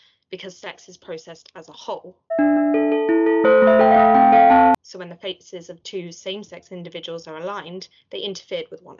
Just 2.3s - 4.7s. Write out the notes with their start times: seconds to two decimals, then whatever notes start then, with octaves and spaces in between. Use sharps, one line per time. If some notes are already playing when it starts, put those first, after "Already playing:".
Already playing: E5
2.39 D4
2.57 D4
2.74 A4
2.92 A4
3.09 E4
3.26 A4
3.44 A3 C5
3.62 A3
3.67 E5
3.79 A4 G5
3.91 F5
3.96 A3
4.15 C4 G5
4.32 A4 F5
4.50 C4 A5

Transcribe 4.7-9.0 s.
So when the faces of two same sex individuals are aligned, they interfered with one